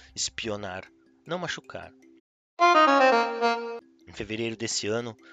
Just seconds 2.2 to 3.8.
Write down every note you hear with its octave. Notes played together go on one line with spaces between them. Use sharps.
F4
D#4
C#4
C4
A#3
A#3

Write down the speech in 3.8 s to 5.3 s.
Em fevereiro desse ano,